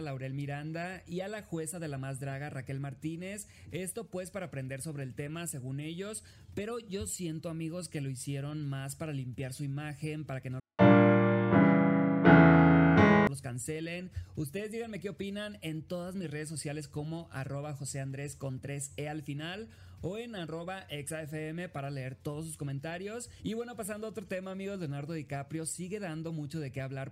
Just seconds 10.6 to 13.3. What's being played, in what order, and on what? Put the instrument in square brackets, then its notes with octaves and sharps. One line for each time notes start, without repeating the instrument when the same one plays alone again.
[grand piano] A#2 G3 A#3 D4
C#3 E3 G3
E2 C#3 E3 A3
A2 E3 G#3